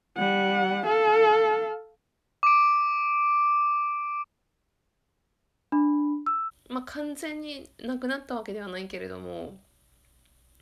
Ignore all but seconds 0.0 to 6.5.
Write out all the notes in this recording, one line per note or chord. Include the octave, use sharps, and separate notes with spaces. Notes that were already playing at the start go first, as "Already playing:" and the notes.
G3 F#5
A4 F5
D6 D7
D4 B5
E6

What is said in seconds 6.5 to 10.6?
まあ完全になくなったわけではないけれども